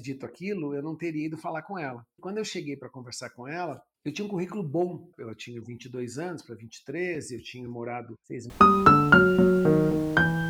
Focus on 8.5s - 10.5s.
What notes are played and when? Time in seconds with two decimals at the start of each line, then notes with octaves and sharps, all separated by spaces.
8.60 G3 D#6
8.86 D3 E6
9.12 F#3 F6
9.38 F#3
9.65 D#3
9.91 D#3
10.17 E3 G6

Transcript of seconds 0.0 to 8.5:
dito aquilo, eu não teria ido falar com ela. Quando eu cheguei para conversar com ela, eu tinha um currículo bom. Eu tinha 22 anos para 23, eu tinha morado seis